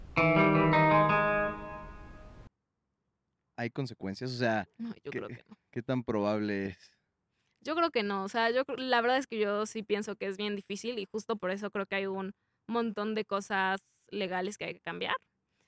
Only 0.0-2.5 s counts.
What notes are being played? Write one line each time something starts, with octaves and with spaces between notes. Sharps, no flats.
D#3 E3
G3
E3
D#4
G#3
G#3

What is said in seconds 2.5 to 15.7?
¿hay consecuencias? O sea, No, yo ¿Qué? creo que no. ¿qué tan probable es? Yo creo que no. O sea, yo la verdad es que yo sí pienso que es bien difícil y justo por eso creo que hay un montón de cosas legales que hay que cambiar.